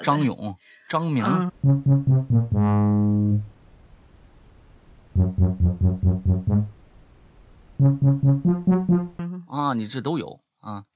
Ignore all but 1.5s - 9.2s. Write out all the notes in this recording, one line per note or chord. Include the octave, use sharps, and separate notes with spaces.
C#3
C#3
C3
A#2
G#2
F#2
F#2
F2
F#2
F#2
F#2
G#2
C#3
C#3
C#3
F3
F#3
F3